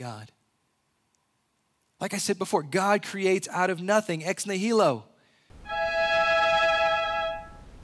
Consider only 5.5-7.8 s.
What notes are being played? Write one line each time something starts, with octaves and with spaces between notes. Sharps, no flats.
E5 G#5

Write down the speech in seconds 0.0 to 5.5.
God. Like I said before, God creates out of nothing, ex nihilo.